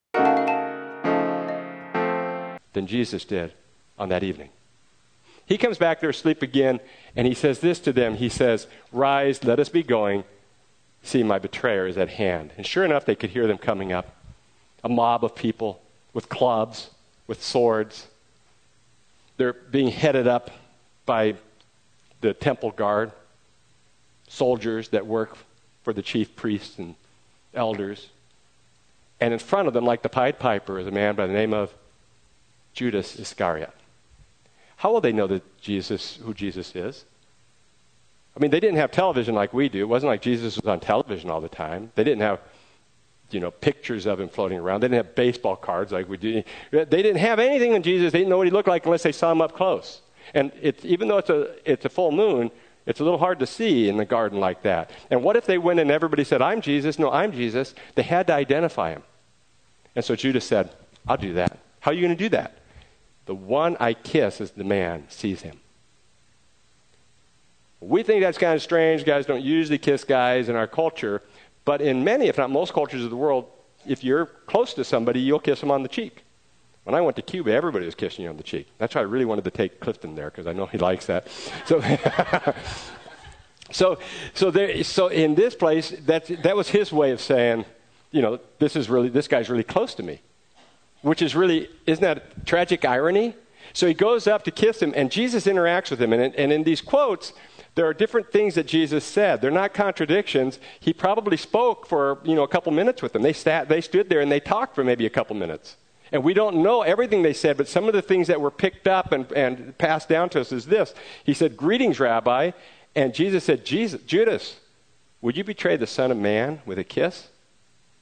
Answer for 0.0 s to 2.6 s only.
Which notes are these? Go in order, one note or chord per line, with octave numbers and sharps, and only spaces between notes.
C#3 A3 D#4 F#4 A#4 F#5
F5 A5
F5
F5 A5
C#3 F3 A3 D#4
D#5
F3 A3 C4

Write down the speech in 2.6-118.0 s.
than Jesus did on that evening. He comes back there asleep again and he says this to them. He says, Rise, let us be going. See, my betrayer is at hand. And sure enough, they could hear them coming up a mob of people with clubs, with swords. They're being headed up by the temple guard, soldiers that work for the chief priests and elders. And in front of them, like the Pied Piper, is a man by the name of Judas Iscariot. How will they know that Jesus, who Jesus is? I mean, they didn't have television like we do. It wasn't like Jesus was on television all the time. They didn't have, you know, pictures of him floating around. They didn't have baseball cards like we do. They didn't have anything on Jesus. They didn't know what he looked like unless they saw him up close. And it's, even though it's a, it's a full moon, it's a little hard to see in the garden like that. And what if they went and everybody said, I'm Jesus? No, I'm Jesus. They had to identify him. And so Judas said, I'll do that. How are you going to do that? The one I kiss is the man sees him. We think that's kind of strange. Guys don't usually kiss guys in our culture. But in many, if not most cultures of the world, if you're close to somebody, you'll kiss them on the cheek. When I went to Cuba, everybody was kissing you on the cheek. That's why I really wanted to take Clifton there because I know he likes that. So, so, so, there, so in this place, that, that was his way of saying, you know, this is really, this guy's really close to me. Which is really, isn't that a tragic irony? So he goes up to kiss him, and Jesus interacts with him. And, and in these quotes, there are different things that Jesus said. They're not contradictions. He probably spoke for, you know, a couple minutes with them. They, sat, they stood there and they talked for maybe a couple minutes. And we don't know everything they said, but some of the things that were picked up and, and passed down to us is this. He said, Greetings, Rabbi. And Jesus said, Jesus, Judas, would you betray the Son of Man with a kiss?